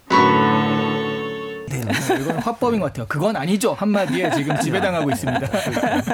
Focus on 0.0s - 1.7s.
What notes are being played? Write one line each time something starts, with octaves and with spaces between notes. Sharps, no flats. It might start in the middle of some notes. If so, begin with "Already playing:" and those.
F#2 A2 D3 A4 B4 C#5 B5 C#6